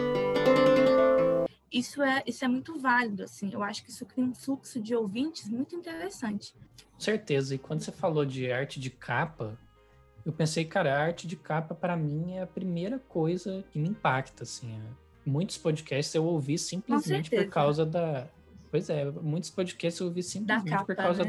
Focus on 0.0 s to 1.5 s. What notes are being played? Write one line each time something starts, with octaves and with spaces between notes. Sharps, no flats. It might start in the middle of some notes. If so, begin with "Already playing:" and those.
Already playing: D3 B3 D4
G3
D3 D4
C4
D3 D4
D4
A3 C4
D4
A3
E3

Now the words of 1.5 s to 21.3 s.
isso é, isso é muito válido, assim. Eu acho que isso cria um fluxo de ouvintes muito interessante. Com certeza. E quando você falou de arte de capa, eu pensei, cara, a arte de capa para mim é a primeira coisa que me impacta, assim. É muitos podcasts eu ouvi simplesmente por causa da. Pois é, muitos podcasts eu ouvi simplesmente capa, por causa né?